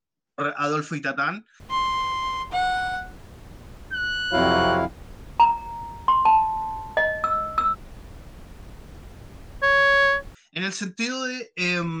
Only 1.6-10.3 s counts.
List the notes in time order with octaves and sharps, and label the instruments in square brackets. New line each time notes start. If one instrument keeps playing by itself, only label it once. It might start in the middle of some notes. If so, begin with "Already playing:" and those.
[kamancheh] C6
F#5
[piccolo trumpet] F#6
[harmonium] F2 E4 F5 [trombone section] C3 F#3
[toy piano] A#5
C6
A5
D#5
E6
E6
[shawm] C#5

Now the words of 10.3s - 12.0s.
en el sentido de, eh,